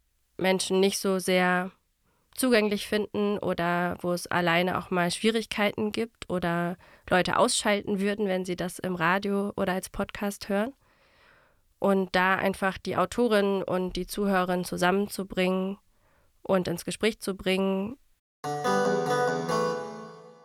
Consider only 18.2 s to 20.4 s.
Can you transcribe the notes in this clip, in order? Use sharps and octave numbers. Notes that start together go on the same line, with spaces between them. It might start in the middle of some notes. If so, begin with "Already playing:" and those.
D3
G3 B3
E2
D3 B3
E2
E3 A3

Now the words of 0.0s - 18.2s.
Menschen nicht so sehr zugänglich finden oder wo es alleine auch mal Schwierigkeiten gibt oder Leute ausschalten würden, wenn sie das im Radio oder als Podcast hören. Und da einfach die Autorin und die Zuhörerin zusammenzubringen und ins Gespräch zu bringen,